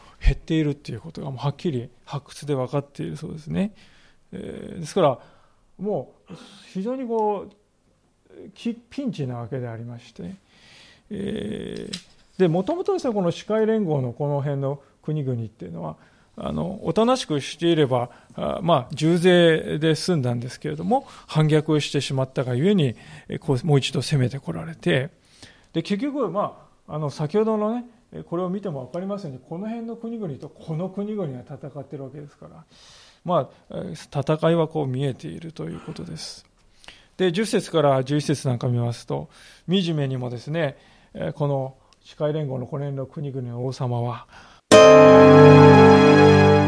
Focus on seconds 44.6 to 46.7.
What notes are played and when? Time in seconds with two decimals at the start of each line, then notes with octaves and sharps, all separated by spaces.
44.72 G2 D3 C4 A4 D#5 G#5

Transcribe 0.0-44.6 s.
う減っているっていうことがもうはっきり発掘で分かっているそうですね、ですからもう非常にこうピンチなわけでありまして、でもともとですねこの司会連合のこの辺の国々っていうのはあのおとなしくしていればあまあ重税で済んだんですけれども反逆してしまったがゆえにこうもう一度攻めてこられてで結局まああの先ほどのねこれを見ても分かりますようにこの辺の国々とこの国々が戦っているわけですからまあ戦いはこう見えているということです。で10節から11節なんか見ますと 惨めにもですねこの司会連合のこの辺の国々の王様は